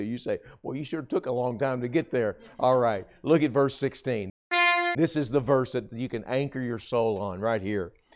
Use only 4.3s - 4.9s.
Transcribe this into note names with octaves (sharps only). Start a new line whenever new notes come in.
F4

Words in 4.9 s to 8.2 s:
This is the verse that you can anchor your soul on right here.